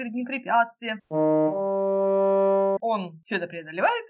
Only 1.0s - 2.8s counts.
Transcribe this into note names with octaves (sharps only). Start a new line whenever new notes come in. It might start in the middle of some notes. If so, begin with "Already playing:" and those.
D#3
G3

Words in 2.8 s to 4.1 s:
Он все это преодолевает